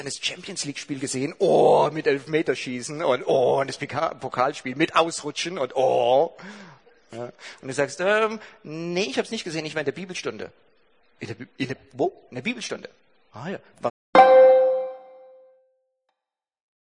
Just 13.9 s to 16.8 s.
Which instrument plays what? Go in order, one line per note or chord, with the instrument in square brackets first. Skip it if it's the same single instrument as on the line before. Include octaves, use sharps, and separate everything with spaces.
[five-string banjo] C5 G5